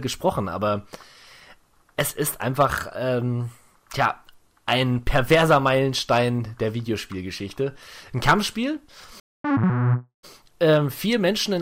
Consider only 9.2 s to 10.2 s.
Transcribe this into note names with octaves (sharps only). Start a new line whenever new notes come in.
D4
C#4
A2
F#3
B2